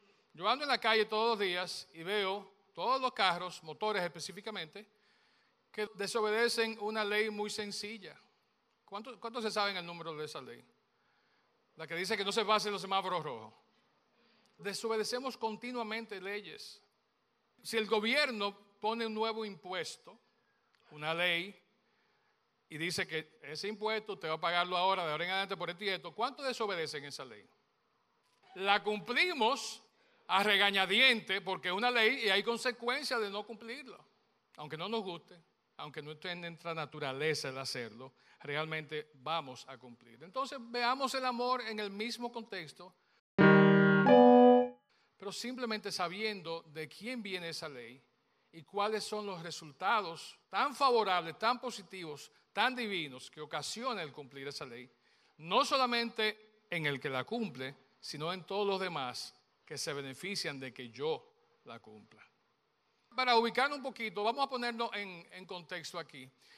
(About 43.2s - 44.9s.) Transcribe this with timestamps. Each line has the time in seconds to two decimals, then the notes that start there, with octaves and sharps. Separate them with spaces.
43.38 D#3 G3
44.06 B3 D5 G#5